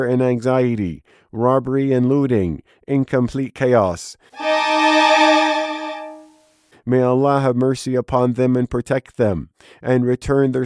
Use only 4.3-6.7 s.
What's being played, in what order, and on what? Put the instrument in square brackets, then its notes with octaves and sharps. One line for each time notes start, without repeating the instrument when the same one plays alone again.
[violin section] D#4 D#5 G#5 A5 D6 A6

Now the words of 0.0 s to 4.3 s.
and anxiety, robbery and looting, in complete chaos.